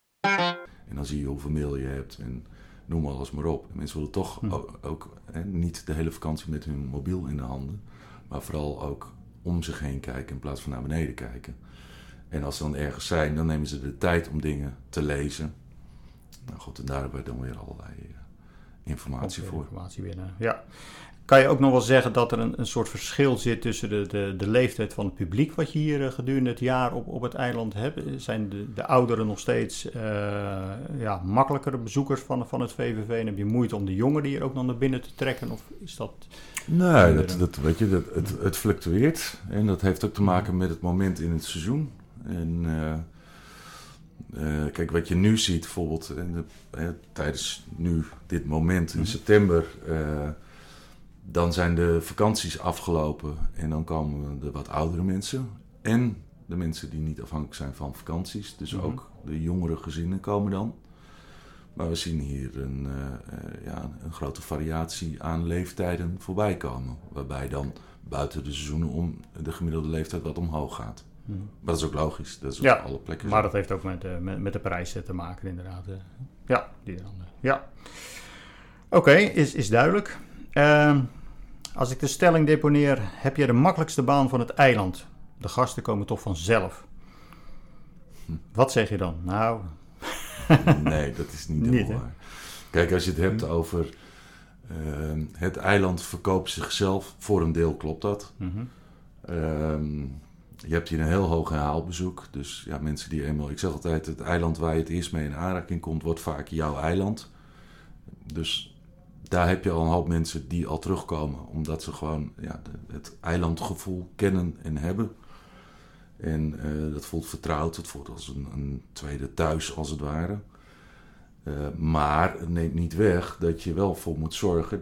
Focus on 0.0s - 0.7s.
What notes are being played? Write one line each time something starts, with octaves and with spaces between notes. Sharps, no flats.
G3
F3